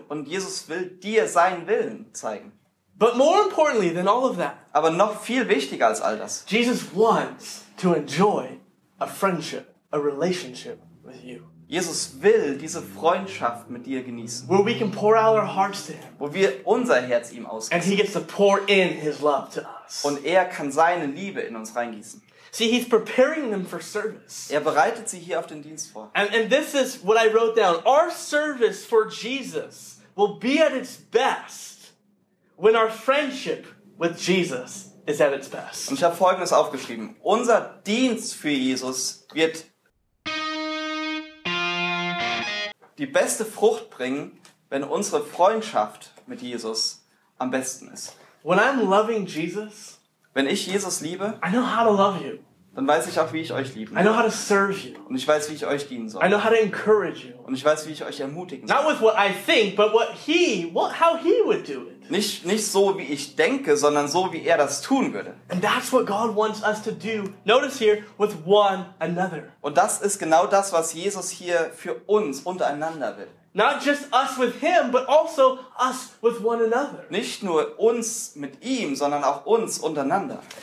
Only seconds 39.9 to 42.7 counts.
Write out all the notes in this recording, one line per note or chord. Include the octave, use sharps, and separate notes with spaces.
D#4 D#5
F3 F4
G3 A#3
D#5 G#5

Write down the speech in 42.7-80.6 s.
die beste Frucht bringen, wenn unsere Freundschaft mit Jesus am besten ist. When I'm loving Jesus, Wenn ich Jesus liebe, I know how to love you. Dann weiß ich auch, wie ich euch lieben I know soll. how to serve you. Und ich weiß, wie ich euch dienen I soll. know how to encourage you. Und ich weiß, wie ich euch ermutigen soll. Not with what I think, but what he, what, how he would do it. Nicht, nicht so, wie ich denke, sondern so, wie er das tun würde. And that's what God wants us to do. Notice here, with one another. Und das ist genau das, was Jesus hier für uns untereinander will. Not just us with him, but also us with one another. Nicht nur uns mit ihm, sondern auch uns untereinander.